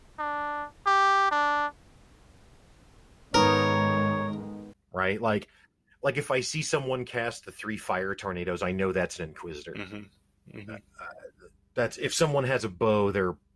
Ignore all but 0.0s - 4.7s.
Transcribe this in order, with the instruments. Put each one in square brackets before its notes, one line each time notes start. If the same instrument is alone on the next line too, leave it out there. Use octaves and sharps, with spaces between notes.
[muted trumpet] D4
G4
D4
[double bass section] G#2 D#3 G#3 [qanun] B3 D#4 A4 [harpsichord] A#4 [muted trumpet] C#5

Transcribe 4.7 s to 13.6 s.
Right? Like like if I see someone cast the three fire tornadoes, I know that's an inquisitor. Mm-hmm. Mm-hmm. Uh, that's if someone has a bow, they're